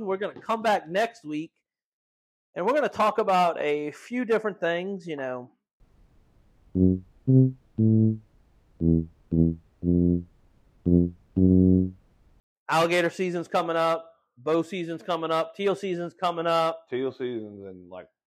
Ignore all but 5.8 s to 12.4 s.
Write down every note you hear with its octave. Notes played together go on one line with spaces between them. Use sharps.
F#2
C3
A2
E2
E2
F2
F2
F#2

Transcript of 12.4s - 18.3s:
alligator season's coming up. bow season's coming up, teal season's coming up, Teal seasons in like